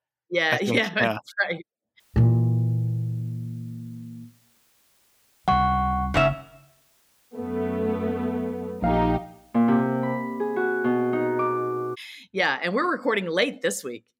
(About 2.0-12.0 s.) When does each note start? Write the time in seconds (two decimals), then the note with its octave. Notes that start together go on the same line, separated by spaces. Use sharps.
2.16 A#2 E3
5.48 C#2 C3 G3 F#5 C#6
6.14 F#1 G#2 C#3 C#4 E5
7.35 F#2 A3 B3
8.82 A#1 A#2 D#4 G4 F5
9.54 A#2
9.68 C3
10.03 B5
10.40 G#4
10.56 F#4
10.84 B2
11.13 D#4
11.39 D6